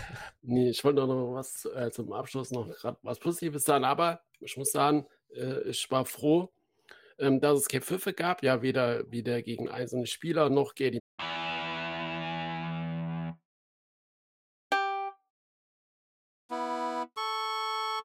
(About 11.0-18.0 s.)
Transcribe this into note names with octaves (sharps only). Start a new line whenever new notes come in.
E2 E3
G4
B3 E4
A4 C#6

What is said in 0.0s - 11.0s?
Nee, ich wollte noch was äh, zum Abschluss noch gerade was Positives sagen, aber ich muss sagen, äh, ich war froh, ähm, dass es keine Pfiffe gab, ja, weder wieder gegen einzelne Spieler noch gegen die